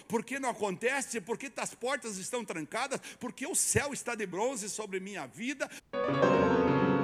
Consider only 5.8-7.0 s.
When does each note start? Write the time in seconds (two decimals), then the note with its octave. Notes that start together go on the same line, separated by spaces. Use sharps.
5.93 B3 C#5
6.04 D5
6.08 C#3
6.14 C#5
6.22 F#3 C5
6.33 F2 A#4
6.43 A4
6.53 B3
6.67 C#3
6.82 F#3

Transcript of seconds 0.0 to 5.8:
Por que não acontece? Por que as portas estão trancadas? Por que o céu está de bronze sobre minha vida?